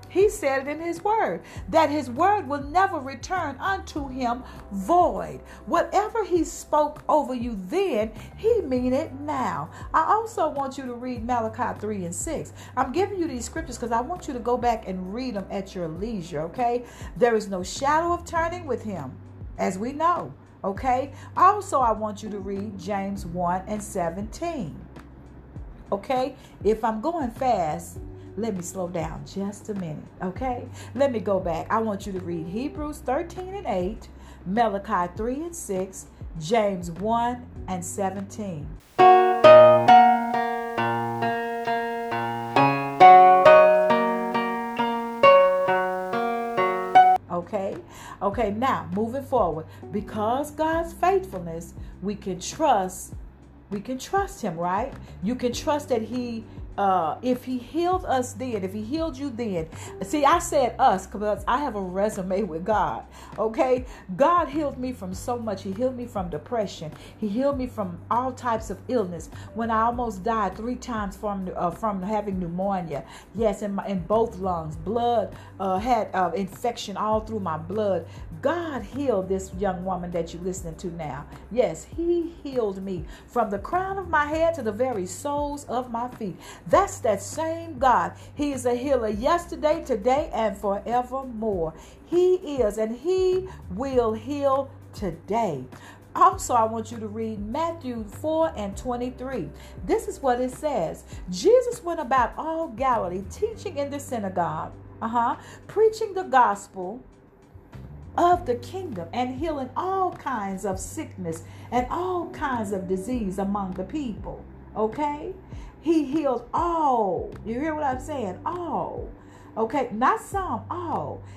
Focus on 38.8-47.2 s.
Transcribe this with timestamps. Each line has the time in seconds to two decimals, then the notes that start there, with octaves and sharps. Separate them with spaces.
38.99 A#3 F#4
39.44 A#2 D#5
39.88 A#3 F#5
40.34 A#3
40.78 A#2
41.22 A#3
41.67 A#3
42.11 A#2
42.56 C#3 G#5
43.00 F#3 F#5
43.45 F#3 D#5
43.90 A#3
44.34 A#3
44.79 A#3
45.23 F#3 C#5
45.68 F#3
46.13 A#3
46.57 F#3
46.95 F#5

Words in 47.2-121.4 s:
Okay? Okay, now moving forward. Because God's faithfulness, we can trust, we can trust Him, right? You can trust that He uh, if he healed us then, if he healed you then, see, I said us because I have a resume with God. Okay, God healed me from so much. He healed me from depression. He healed me from all types of illness. When I almost died three times from uh, from having pneumonia, yes, in my in both lungs, blood uh, had uh, infection all through my blood. God healed this young woman that you're listening to now. Yes, He healed me from the crown of my head to the very soles of my feet. That's that same God. He is a healer yesterday, today, and forevermore. He is, and He will heal today. Also, I want you to read Matthew 4 and 23. This is what it says Jesus went about all Galilee, teaching in the synagogue, uh-huh, preaching the gospel of the kingdom and healing all kinds of sickness and all kinds of disease among the people. Okay? He healed all. You hear what I'm saying? All. Okay? Not some, all.